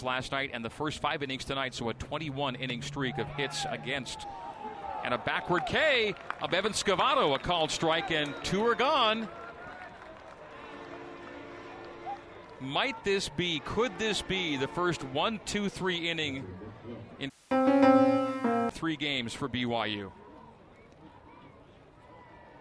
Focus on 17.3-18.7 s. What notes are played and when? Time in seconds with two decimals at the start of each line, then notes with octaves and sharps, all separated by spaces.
17.51 C4
17.67 C#4
17.82 C4
18.44 A#3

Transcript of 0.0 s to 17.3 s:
last night and the first five innings tonight, so a 21 inning streak of hits against. And a backward K of Evan Scavato, a called strike, and two are gone. Might this be, could this be the first one, two, three inning in